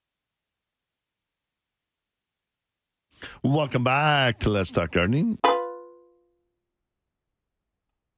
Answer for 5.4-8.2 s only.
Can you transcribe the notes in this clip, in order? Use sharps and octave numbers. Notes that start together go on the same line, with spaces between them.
F4 B4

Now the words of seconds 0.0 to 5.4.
Welcome back to Let's Talk Gardening.